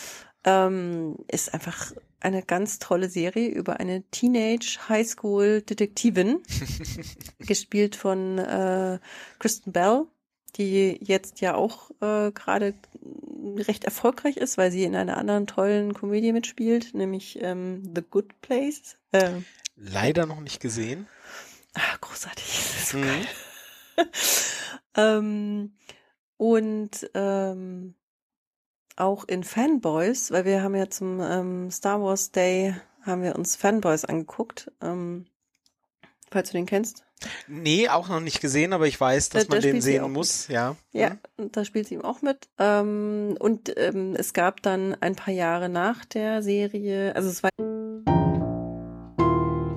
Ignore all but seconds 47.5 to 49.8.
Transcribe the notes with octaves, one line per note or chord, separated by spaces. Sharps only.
A3
G1 E2 C#3 F3 G5 A#5
A#1
D#1 E4 F4 C6